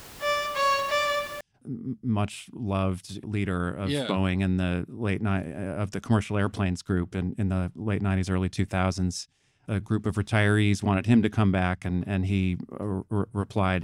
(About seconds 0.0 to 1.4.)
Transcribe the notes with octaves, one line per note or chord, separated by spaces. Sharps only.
D5
C#5
D5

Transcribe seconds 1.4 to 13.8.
much loved leader of Yeah. Boeing in the late night of the commercial airplanes group in, in the late 90s, early 2000s. A group of retirees wanted him to come back, and and he uh, re- replied,